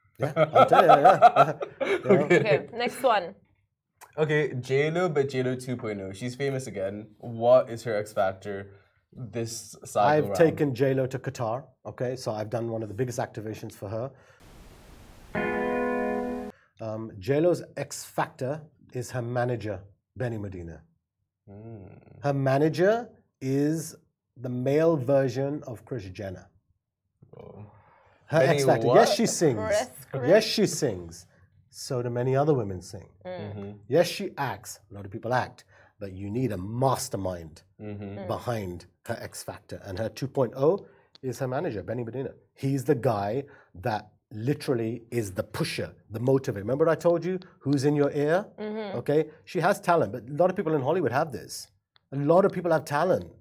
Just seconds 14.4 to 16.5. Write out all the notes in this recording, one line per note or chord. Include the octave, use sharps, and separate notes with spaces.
G#3 B3 F4